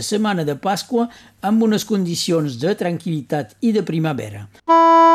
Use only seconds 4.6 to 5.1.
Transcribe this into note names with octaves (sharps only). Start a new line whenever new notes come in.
E4